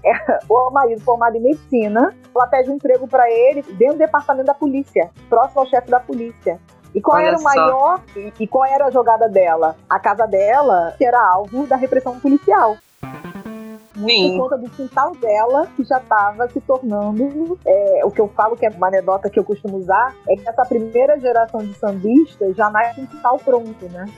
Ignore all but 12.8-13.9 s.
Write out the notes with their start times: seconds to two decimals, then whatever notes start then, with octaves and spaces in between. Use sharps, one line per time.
13.03 C3
13.14 D3
13.24 F3
13.35 G3
13.45 A3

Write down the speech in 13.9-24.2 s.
Sim. Por conta do quintal dela, que já estava se tornando. É, o que eu falo que é uma anedota que eu costumo usar é que essa primeira geração de sambistas já nasce com quintal pronto, né?